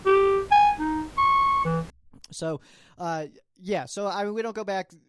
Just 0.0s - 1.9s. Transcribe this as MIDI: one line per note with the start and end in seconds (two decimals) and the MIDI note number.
0.06 0.40 67
0.51 0.70 80
0.80 1.03 63
1.18 1.60 85
1.65 1.79 52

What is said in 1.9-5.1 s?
So, uh, yeah. So I mean, we don't go back